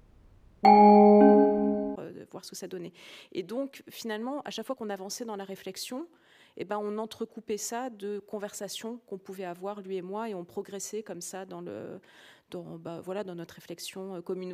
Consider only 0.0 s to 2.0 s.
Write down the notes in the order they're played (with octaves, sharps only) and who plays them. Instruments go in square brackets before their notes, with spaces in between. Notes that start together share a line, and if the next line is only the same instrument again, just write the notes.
[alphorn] G#3 [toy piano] G5 G#5
[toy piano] C#4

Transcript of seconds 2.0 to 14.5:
euh, voir ce que ça donnait. Et donc, finalement, à chaque fois qu'on avançait dans la réflexion, eh ben, on entrecoupait ça de conversations qu'on pouvait avoir, lui et moi, et on progressait comme ça dans le, dans, bah, voilà, dans notre réflexion euh, commune.